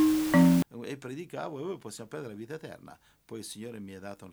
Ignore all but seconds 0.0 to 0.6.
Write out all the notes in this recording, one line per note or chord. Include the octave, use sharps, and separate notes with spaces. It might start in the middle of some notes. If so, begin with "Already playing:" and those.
Already playing: D#4
F3 C4